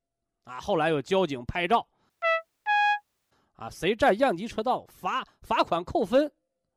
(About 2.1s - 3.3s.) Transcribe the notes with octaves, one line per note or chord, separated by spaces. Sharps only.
E5
G#5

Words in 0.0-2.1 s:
啊，后来有交警拍照，